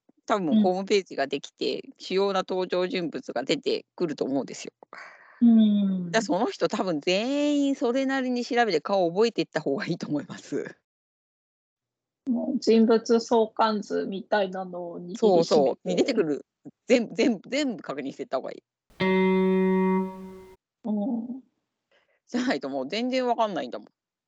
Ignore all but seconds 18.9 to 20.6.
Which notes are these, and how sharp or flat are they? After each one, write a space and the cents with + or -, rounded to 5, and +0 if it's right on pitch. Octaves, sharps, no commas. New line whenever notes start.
F#3 +30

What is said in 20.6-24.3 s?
うん。じゃないともう全然わかんないんだもん。